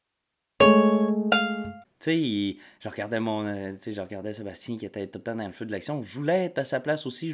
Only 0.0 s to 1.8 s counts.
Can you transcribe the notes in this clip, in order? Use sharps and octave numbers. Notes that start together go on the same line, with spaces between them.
G#3 A3 C#5
F5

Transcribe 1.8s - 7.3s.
Tu sais, je regardais mon, euh, je regardais Sébastien qui était tout le temps dans le feu de l'action. Je voulais être à sa place aussi.